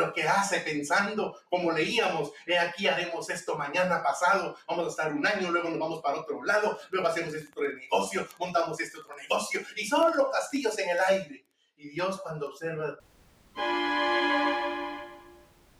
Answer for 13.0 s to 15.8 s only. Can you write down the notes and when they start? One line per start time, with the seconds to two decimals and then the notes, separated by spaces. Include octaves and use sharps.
13.59 D4 F4 D5 G#5 B5 C6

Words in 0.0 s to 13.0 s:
lo que hace, pensando, como leíamos, he aquí haremos esto mañana pasado, vamos a estar un año, luego nos vamos para otro lado, luego hacemos este otro negocio, montamos este otro negocio, y son los castillos en el aire. Y Dios cuando observa,